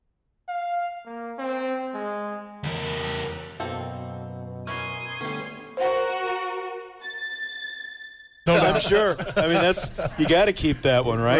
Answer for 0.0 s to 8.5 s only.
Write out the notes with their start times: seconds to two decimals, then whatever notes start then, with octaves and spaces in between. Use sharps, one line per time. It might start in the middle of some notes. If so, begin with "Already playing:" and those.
0.48 F5
1.06 A#3
1.38 C4
1.94 G#3
2.64 E2 A#4
3.60 F#2 B2 A#3 C4 A4
4.67 E3 C#4 A#4 G#5 C6 D#6
5.21 D3 G3 A3 B3 C#4
5.77 F#4 A#4 C5 F#5
7.02 A6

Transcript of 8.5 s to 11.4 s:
No. I'm sure. I mean, that's you got to keep that one, right?